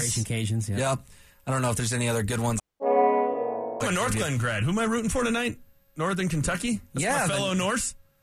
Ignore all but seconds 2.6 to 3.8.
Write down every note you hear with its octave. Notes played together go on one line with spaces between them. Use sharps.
G#3 B3 C#4
A1 A#2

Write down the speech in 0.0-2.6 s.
Raging Cajuns. Yeah. Yep. I don't know if there's any other good ones.